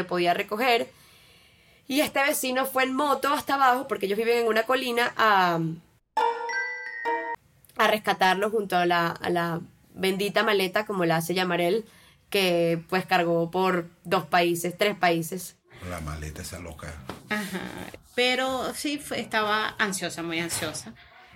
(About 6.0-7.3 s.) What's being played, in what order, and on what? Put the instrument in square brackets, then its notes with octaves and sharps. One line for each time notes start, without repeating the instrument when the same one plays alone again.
[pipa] A#4 B4 A5
[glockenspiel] G6 B6
A#6
[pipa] E4 A#4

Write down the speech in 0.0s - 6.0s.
lo podía recoger. Y este vecino fue en moto hasta abajo, porque ellos viven en una colina, a,